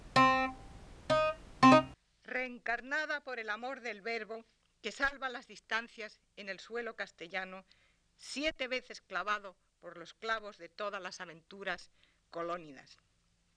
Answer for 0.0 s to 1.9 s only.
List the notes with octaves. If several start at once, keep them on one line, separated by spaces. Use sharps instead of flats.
C4
D#4
C4
D#4